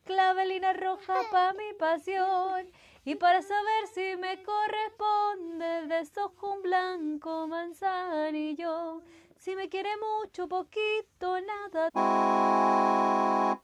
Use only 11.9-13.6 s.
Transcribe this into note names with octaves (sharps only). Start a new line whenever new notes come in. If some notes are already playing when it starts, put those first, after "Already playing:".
G#3 C4 E4 F#4 G#5